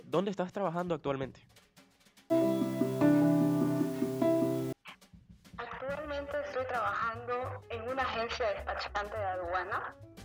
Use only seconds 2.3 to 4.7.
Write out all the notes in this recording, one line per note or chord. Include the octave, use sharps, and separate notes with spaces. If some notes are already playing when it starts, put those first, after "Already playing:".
Already playing: C3 E4
G3
C3
C3
E3 D4
E3
C3
C3
C3
C3
C3 E4
C3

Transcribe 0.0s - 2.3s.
¿Dónde estás trabajando actualmente?